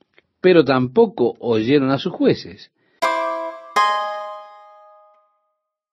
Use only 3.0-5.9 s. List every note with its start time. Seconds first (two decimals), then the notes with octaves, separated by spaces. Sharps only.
3.02 E4 C5 D6
3.76 D#5 G#5 C6